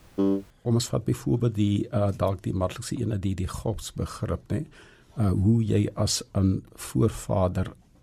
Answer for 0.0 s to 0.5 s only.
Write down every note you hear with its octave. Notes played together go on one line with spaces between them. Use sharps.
G2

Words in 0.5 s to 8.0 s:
Kom ons vat byvoorbeeld die uh, dalk die maklikste ene die die godsbegrip, né? Uh hoe jy as 'n voorvader